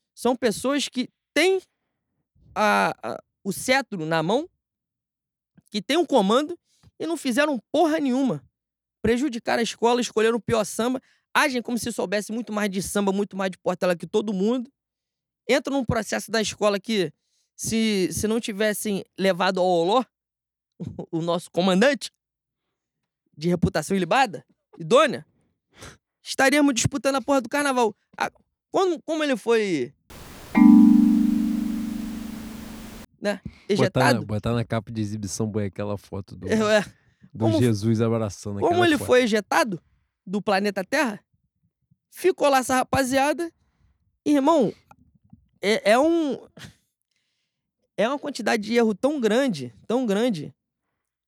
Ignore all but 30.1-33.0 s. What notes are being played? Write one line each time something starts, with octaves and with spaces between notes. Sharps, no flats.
G3 A3 B3 D4